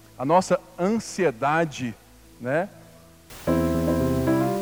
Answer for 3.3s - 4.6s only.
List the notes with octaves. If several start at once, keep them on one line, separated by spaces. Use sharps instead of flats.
E2 C4 E4
E2
C4 E4
C3
G3 E4
F4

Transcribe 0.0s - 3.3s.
a nossa ansiedade, né,